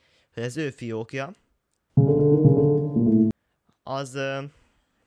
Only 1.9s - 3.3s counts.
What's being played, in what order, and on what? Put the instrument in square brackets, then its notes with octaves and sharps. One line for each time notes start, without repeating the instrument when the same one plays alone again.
[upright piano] C#3
D3
D3
D#3
C#3
D3
A#2
A2